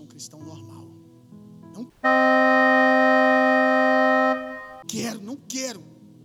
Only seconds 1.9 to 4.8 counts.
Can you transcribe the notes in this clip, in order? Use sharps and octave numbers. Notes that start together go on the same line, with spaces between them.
C4 D#5